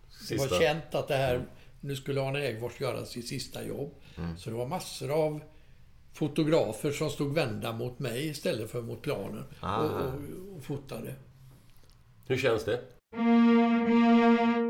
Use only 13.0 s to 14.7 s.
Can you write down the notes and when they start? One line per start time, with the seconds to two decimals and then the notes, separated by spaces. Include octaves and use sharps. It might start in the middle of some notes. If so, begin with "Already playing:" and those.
13.15 A#3
13.86 A#3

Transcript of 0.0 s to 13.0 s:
Det var känt att det här... Nu skulle Arne Ägfors göra sitt sista jobb. Så det var massor av fotografer som stod vända mot mig istället för mot planen Ah. och, och, och fotade. Hur känns det?